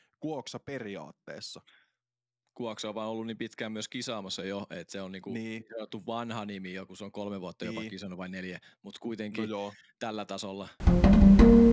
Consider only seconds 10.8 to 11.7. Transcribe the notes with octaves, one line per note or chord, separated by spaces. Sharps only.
F3
G3
A3
G3
A#3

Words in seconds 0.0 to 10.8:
Kuoksa periaatteessa. Kuoksa on vaan ollut niin pitkään myös kisaamassa jo, että se on niinku niin. vanha nimi, joku se on kolme vuotta niin. jopa kisannut vai neljä, mutta kuitenkin no tällä tasolla.